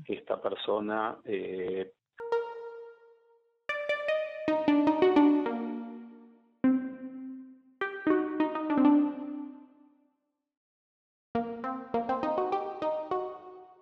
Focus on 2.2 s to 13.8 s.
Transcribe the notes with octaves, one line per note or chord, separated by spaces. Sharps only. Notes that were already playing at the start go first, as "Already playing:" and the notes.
Already playing: A#4
A#4
D5
D5
D#5
D#4
D4
D#4
F#4
D4
A#3
C4
G4
D#4
F#4
D#4
D#4
D4
C4
D4
A#3
C4
A#3
C4
D#4
F#4
G4
D#4
F#4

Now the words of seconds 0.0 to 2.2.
Esta persona eh,